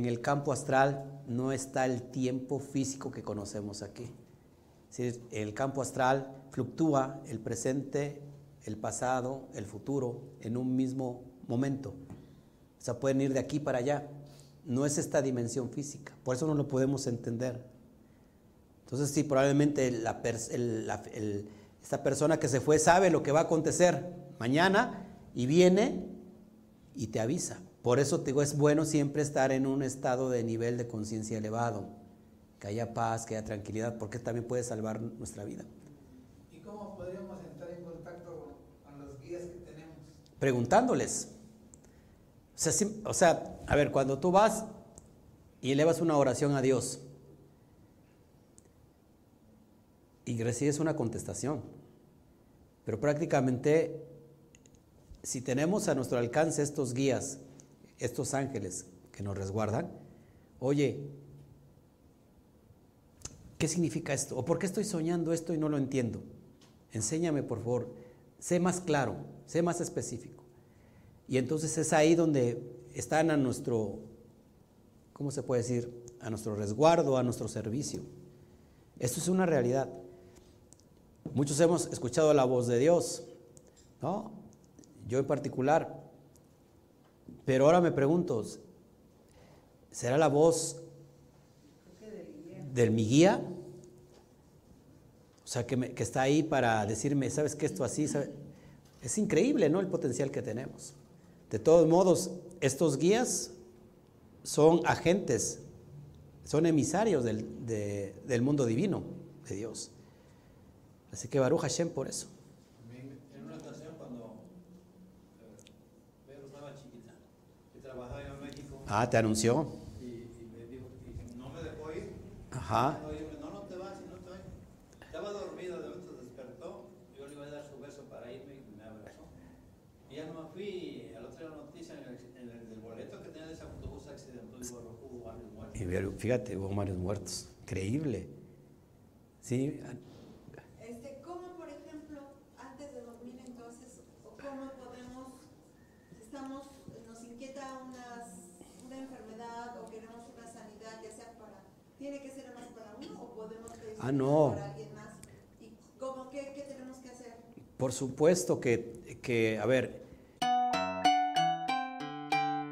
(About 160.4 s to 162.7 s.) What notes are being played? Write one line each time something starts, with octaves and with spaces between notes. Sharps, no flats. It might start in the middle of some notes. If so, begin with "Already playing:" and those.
B3 F#5
F#2 E5
D4 F#5
E3 F#5
C4 G5
D3
D3 G5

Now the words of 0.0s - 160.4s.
el campo astral no está el tiempo físico que conocemos aquí. Es el campo astral fluctúa el presente, el pasado, el futuro en un mismo momento. O sea, pueden ir de aquí para allá. No es esta dimensión física. Por eso no lo podemos entender. Entonces sí, probablemente la pers- el- la- el- esta persona que se fue sabe lo que va a acontecer mañana y viene y te avisa. Por eso te digo, es bueno siempre estar en un estado de nivel de conciencia elevado, que haya paz, que haya tranquilidad, porque también puede salvar nuestra vida. ¿Y cómo podríamos entrar en contacto con, los guías que tenemos? Preguntándoles. O sea, o sea, a ver, cuando tú vas y elevas una oración a Dios y recibes una contestación, pero prácticamente si tenemos a nuestro alcance estos guías, estos ángeles que nos resguardan, oye, ¿qué significa esto? ¿O por qué estoy soñando esto y no lo entiendo? Enséñame, por favor. Sé más claro, sé más específico. Y entonces es ahí donde están a nuestro, ¿cómo se puede decir? A nuestro resguardo, a nuestro servicio. Esto es una realidad. Muchos hemos escuchado la voz de Dios, ¿no? Yo en particular. Pero ahora me pregunto, ¿será la voz que del mi guía? O sea, que, que está ahí para decirme, ¿sabes qué esto así? sabe? Es increíble, ¿no? El potencial que tenemos. De todos modos, estos guías son agentes, son emisarios del, de- del mundo divino de Dios. Así que Baruch Hashem por eso. En una ocasión cuando eh, estaba chiquita. Y trabajaba yo en México. Ah, te anunció. Y, y me dijo, y no me dejó ir. Ajá. No, no, no te vas, no te vas. Estaba dormido, de momento despertó. Yo le iba a dar su beso para irme y me abrazó. Y ya no me fui. Al otro día la noticia en el, en el del boleto que tenía de ese autobús accidentó y hubo, hubo varios muertos. Y fíjate, hubo varios muertos. Increíble. Sí, Este, ¿Cómo, por ejemplo, antes de dormir entonces, o cómo podemos, estamos, nos inquieta una enfermedad o queremos una sanidad, ya sea para, tiene que ser más para uno o podemos pedir Ah, no. para alguien más? ¿Y cómo, qué, qué tenemos que hacer? Por supuesto que, que, a ver,